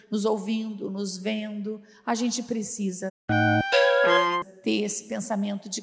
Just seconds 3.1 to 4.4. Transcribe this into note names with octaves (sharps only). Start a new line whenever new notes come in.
A2 D#4 F#5 G5
B4 C#5 F5 G#6
F3 C6